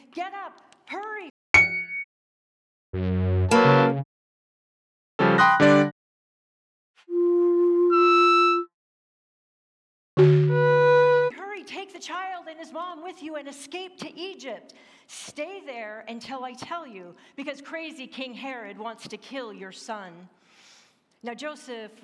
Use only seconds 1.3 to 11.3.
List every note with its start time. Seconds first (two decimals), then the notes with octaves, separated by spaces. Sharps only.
1.54 C#7
2.93 F#2
3.51 F#3 A#3 B4 A5
3.65 C#3
5.19 C#3 F3 G3 C#4 A4
5.38 G5 B5 C6 D#6 F#6 A#6
5.60 D3 G3 D4 D5
7.09 F4
7.93 E6
10.17 D3 F#4
10.52 B4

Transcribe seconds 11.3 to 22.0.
hurry, take the child and his mom with you and escape to Egypt. Stay there until I tell you, because crazy King Herod wants to kill your son. Now, Joseph